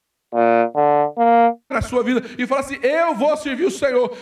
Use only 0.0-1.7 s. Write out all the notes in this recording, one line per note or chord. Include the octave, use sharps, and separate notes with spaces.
A#2
D3
A#3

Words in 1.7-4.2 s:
na sua vida e fala assim: Eu vou servir o Senhor,